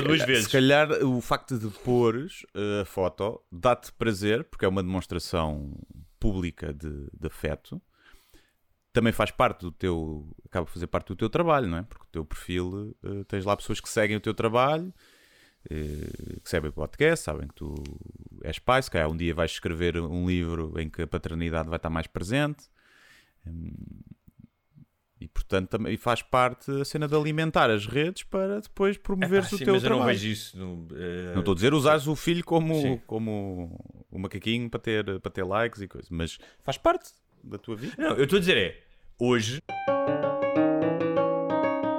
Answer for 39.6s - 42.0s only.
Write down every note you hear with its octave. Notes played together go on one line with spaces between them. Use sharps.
G5
C#4
D3
C#4
C#5
D#3
E3
E3
C#4
D#4
C#5
D#4